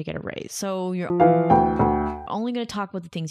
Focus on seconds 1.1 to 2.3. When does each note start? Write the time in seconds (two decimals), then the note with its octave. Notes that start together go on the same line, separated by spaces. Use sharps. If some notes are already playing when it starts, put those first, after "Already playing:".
Already playing: F3
1.20 E3 F5
1.50 D2 G5
1.79 D2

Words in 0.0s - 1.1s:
get a raise. So you're